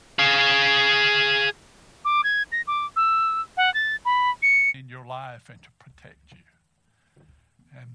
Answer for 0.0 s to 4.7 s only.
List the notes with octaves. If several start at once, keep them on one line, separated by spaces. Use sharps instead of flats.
G#4 F5
D6
G#6
A#6
D6
E6
F#5
A6
B5
C#7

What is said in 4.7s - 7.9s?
in your life and to protect you. And